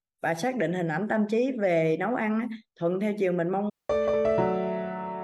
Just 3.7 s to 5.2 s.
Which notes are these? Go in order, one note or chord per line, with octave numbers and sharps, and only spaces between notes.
A3 D5
D5
A3
E5
F#3